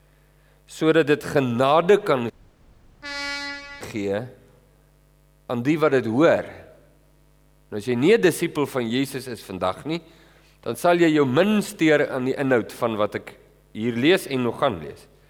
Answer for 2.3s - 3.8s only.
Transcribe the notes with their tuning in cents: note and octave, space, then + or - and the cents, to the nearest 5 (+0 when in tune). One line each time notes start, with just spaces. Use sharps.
C#4 +40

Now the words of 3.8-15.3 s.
gee aan die wat dit hoor. Nou as jy nie 'n disipel van Jesus is vandag nie, dan sal jy jou min steur aan die inhoud van wat ek hier lees en nog gaan lees.